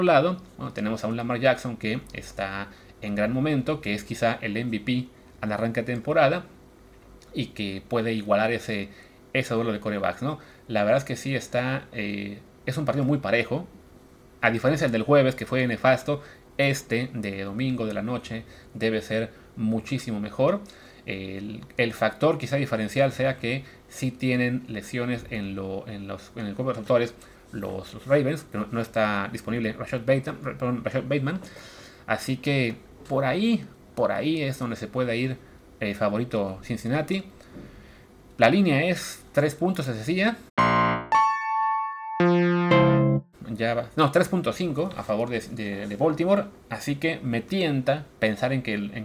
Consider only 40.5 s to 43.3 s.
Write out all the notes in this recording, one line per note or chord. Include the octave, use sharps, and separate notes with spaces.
A#1 C6
A5 C#6
F3
C#2 E4 C5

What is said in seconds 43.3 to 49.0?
ya no, 3.5 a favor de, Baltimore, así que me tienta pensar en que, en